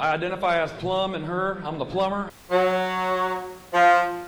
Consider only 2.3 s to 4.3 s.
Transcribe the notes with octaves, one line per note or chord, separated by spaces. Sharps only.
F#3
F3